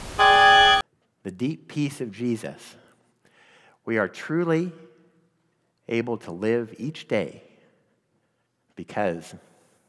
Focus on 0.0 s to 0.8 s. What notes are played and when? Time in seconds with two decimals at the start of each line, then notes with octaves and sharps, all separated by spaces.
0.19 G#4 D5 G5 F#6 G#6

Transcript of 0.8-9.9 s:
the deep peace of Jesus, we are truly able to live each day because